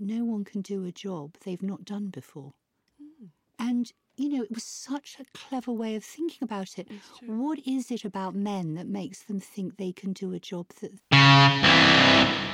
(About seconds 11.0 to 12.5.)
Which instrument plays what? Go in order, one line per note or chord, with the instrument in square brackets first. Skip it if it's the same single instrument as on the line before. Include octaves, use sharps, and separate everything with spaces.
[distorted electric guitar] C#3
C2 E3